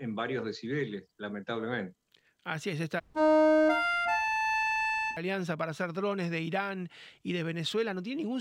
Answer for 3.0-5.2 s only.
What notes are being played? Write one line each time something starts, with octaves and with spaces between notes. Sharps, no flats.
D#4
F5
A5